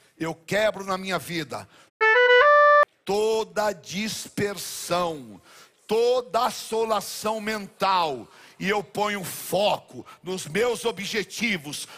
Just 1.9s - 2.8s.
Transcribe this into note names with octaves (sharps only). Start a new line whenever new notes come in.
A4
B4
B4
D5